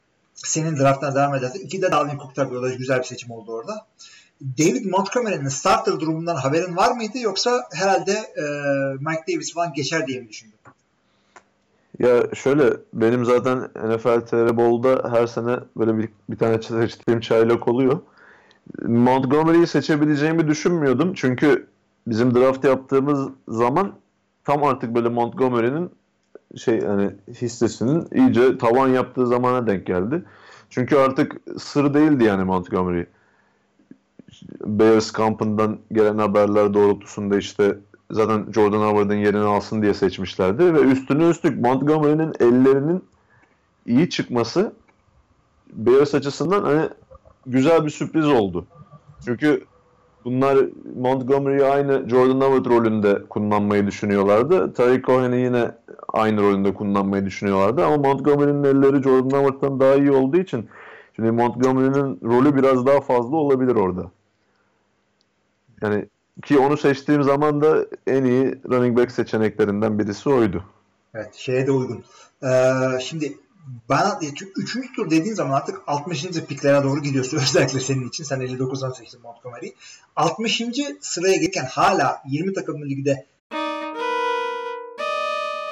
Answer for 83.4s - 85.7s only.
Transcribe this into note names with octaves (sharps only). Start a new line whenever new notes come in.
D#4 D5
A#4 B4
D5 D#5